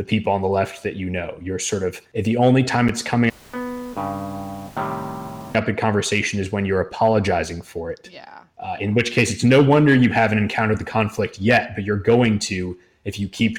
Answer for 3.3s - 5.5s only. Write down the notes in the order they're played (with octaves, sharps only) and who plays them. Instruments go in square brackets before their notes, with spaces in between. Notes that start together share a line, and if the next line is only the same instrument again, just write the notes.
[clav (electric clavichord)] B3
G2 C#3
A2 C3 D#3 G3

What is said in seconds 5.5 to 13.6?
up in conversation is when you're apologizing for it yeah uh, in which case, it's no wonder you haven't encountered the conflict yet, but you're going to if you keep